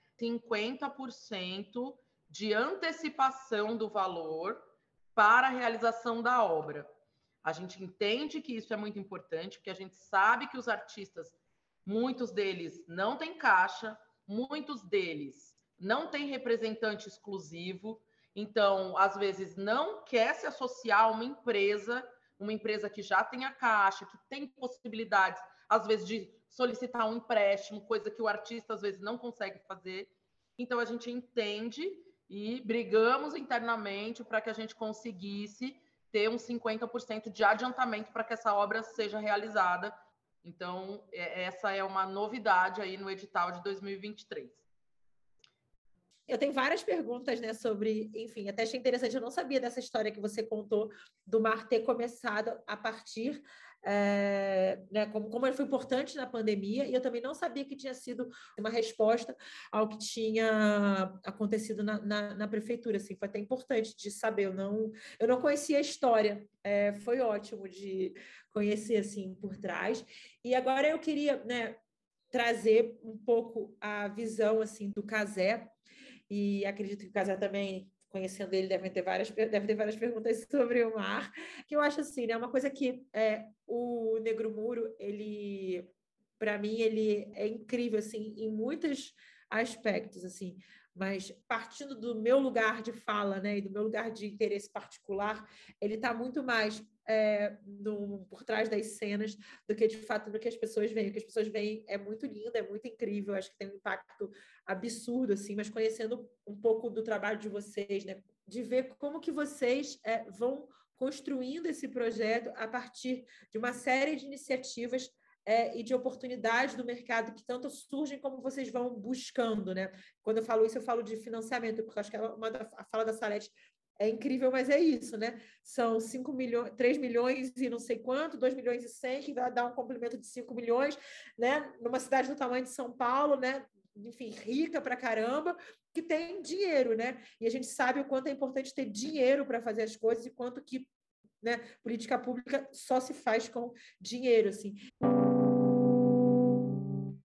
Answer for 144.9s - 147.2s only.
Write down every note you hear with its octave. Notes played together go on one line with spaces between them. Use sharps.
C#3 G3 B3 G4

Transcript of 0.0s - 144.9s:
50% de antecipação do valor para a realização da obra. A gente entende que isso é muito importante, porque a gente sabe que os artistas, muitos deles não têm caixa, muitos deles não têm representante exclusivo, então, às vezes, não quer se associar a uma empresa, uma empresa que já tem a caixa, que tem possibilidades, às vezes, de solicitar um empréstimo, coisa que o artista às vezes não consegue fazer. Então a gente entende e brigamos internamente para que a gente conseguisse ter um 50% de adiantamento para que essa obra seja realizada. Então, é, essa é uma novidade aí no edital de 2023. Eu tenho várias perguntas, né, sobre, enfim, até achei interessante, eu não sabia dessa história que você contou do mar ter começado a partir, é, né, como, como ele foi importante na pandemia, e eu também não sabia que tinha sido uma resposta ao que tinha acontecido na, na, na prefeitura, assim, foi até importante de saber, eu não, eu não conhecia a história, é, foi ótimo de conhecer, assim, por trás, e agora eu queria, né, trazer um pouco a visão assim do Casé e acredito que o Casé também conhecendo ele deve ter várias deve ter várias perguntas sobre o mar que eu acho assim né uma coisa que é o Negro Muro ele para mim ele é incrível assim em muitos aspectos assim. Mas partindo do meu lugar de fala né e do meu lugar de interesse particular ele está muito mais é, no, por trás das cenas do que de fato do que as pessoas veem. O que as pessoas veem é muito lindo, é muito incrível, acho que tem um impacto absurdo, assim, mas conhecendo um pouco do trabalho de vocês, né? De ver como que vocês é, vão construindo esse projeto a partir de uma série de iniciativas é, e de oportunidades do mercado que tanto surgem como vocês vão buscando, né? Quando eu falo isso, eu falo de financiamento, porque acho que é uma da, a fala da Salete é incrível, mas é isso, né? São 5 milhões, 3 milhões e não sei quanto, 2 milhões e 100, que vai dar um complemento de 5 milhões, né? Numa cidade do tamanho de São Paulo, né? Enfim, rica pra caramba, que tem dinheiro, né? E a gente sabe o quanto é importante ter dinheiro para fazer as coisas e quanto que né? Política pública só se faz com dinheiro, assim.